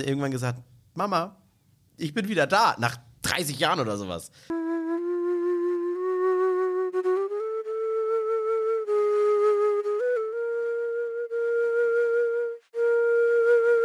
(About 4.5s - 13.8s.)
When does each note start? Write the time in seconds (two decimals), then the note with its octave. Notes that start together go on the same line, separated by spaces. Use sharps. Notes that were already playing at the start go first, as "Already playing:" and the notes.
Already playing: E4
4.98 F4
5.95 F#4
6.93 F#4
7.04 F#4
7.17 G4
7.29 G#4
7.40 A4
7.65 A4
8.86 G#4
9.84 G#4
10.00 B4
10.17 A4
10.33 A#4
11.29 A#4
12.75 A#4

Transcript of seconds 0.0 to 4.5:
irgendwann gesagt, Mama, ich bin wieder da, nach 30 Jahren oder sowas.